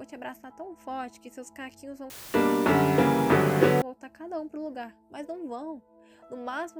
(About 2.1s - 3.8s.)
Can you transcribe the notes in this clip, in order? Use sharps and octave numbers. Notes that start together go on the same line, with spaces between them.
B2 G3 A#3 D4
F#2 D3 G3
C#3 E3 G3 A#3
G#1 G2 D3 F#3
D3 F#3 B3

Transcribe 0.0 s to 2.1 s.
te abraçar tão forte que seus caquinhos vão